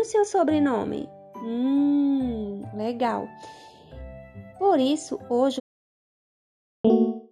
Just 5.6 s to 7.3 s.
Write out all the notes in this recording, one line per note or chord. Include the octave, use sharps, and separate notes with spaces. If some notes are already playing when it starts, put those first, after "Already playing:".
A3 A#3 F#4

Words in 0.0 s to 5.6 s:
o seu sobrenome? Hum, legal. Por isso, hoje